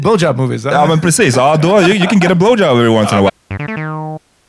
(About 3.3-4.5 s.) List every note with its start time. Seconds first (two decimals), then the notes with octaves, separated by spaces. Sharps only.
3.51 G2
3.59 D3
3.68 A3
3.77 D#3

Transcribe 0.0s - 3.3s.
Blowjob movies. Ja men precis, ja, då, you, you can get a blowjob every once in a